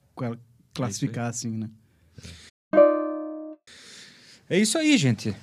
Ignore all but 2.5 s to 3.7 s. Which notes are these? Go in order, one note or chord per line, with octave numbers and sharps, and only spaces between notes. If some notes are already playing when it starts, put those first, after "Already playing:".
D#4 F4 D5